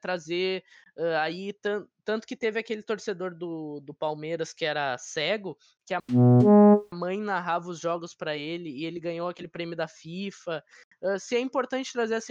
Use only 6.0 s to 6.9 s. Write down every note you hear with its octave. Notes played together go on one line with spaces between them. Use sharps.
B2
G#3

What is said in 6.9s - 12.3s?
mãe narrava os jogos para ele e ele ganhou aquele prêmio da FIFA. Uh, se é importante trazer essa